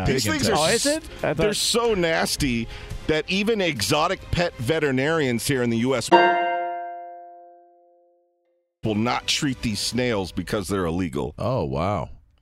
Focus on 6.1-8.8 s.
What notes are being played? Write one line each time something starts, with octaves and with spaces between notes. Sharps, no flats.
F4 C5 A#5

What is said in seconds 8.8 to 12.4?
will not treat these snails because they're illegal. Oh wow,